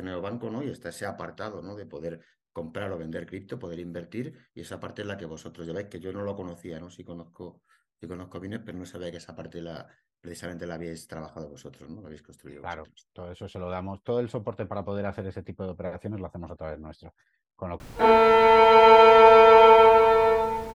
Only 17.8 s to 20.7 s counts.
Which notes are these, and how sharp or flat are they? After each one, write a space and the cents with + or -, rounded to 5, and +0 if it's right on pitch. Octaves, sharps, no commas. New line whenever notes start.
A3 +30 A#4 +25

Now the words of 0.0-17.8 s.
neobanco, ¿no? Y está ese apartado, ¿no? De poder comprar o vender cripto, poder invertir, y esa parte es la que vosotros lleváis, que yo no lo conocía, ¿no? Sí conozco, sí conozco Binex, pero no sabía que esa parte la, precisamente la habéis trabajado vosotros, ¿no? La habéis construido. Claro, todo eso se lo damos, todo el soporte para poder hacer ese tipo de operaciones lo hacemos a través nuestro. Con lo